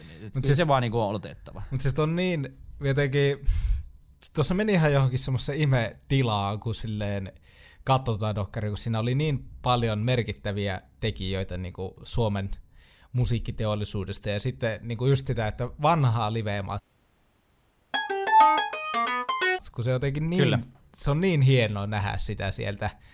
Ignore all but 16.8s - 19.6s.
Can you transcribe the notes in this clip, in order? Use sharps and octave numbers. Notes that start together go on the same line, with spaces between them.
G#5
G4
A5
D#4
G#5
D#5
A#3
B3
C6
F#4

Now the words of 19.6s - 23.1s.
kun se on jotenkin niin, Kyllä. se on niin hienoa nähdä sitä sieltä,